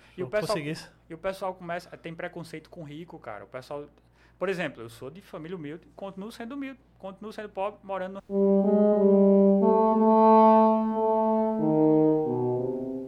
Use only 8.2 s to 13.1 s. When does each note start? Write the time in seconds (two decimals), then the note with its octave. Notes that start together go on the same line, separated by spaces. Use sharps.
8.30 G3
8.63 G#3
8.96 G3
9.62 A3
9.96 A3
10.94 A3
11.60 D#3
12.26 B2
12.58 C3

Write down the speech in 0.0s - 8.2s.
E o eu pessoal-. E o pessoal começa. Tem preconceito com rico, cara. O pessoal. Por exemplo, eu sou de família humilde, continuo sendo humilde, continuo sendo pobre, morando no